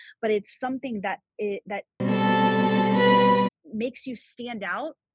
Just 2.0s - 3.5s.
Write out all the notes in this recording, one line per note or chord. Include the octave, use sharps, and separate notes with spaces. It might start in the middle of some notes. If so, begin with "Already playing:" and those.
Already playing: B2 G3 C4
A4 A5
B4 B5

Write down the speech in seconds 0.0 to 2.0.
but it's something that it that